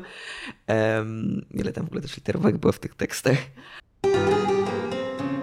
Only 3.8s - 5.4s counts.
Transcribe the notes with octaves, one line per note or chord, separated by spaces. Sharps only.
G4
G2 D#3 F4
G4
G#4
G4
G2 F3 A#3
C4
D#2 C#3 F3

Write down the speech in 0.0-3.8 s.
Em, ile tam w ogóle też literówek było w tych tekstach.